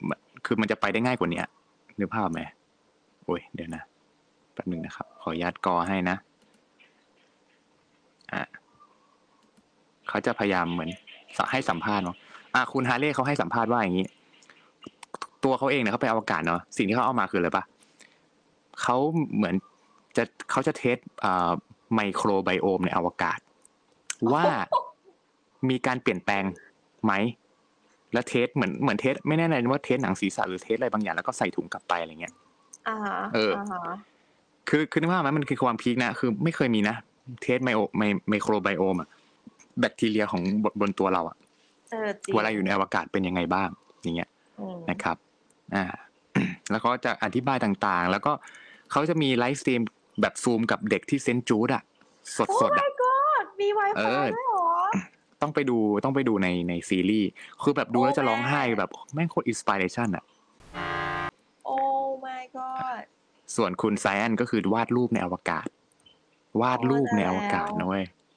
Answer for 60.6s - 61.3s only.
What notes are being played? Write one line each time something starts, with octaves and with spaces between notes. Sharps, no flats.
F2 D3 F3 G#4